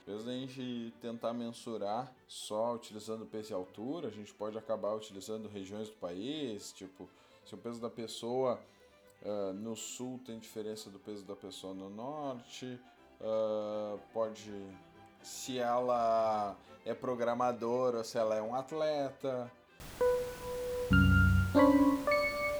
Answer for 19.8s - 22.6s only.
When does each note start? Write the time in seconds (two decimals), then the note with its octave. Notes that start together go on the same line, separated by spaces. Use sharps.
20.01 B4
20.90 C2 F#2 F6
21.55 C#4 D4 C5 C#5 B5
22.07 D5 C#7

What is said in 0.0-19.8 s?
Em vez gente tentar mensurar só utilizando peso e altura, a gente pode acabar utilizando regiões do país, tipo, se o peso da pessoa uh, no sul tem diferença do peso da pessoa no norte, uh, pode. Se ela é programadora, se ela é um atleta,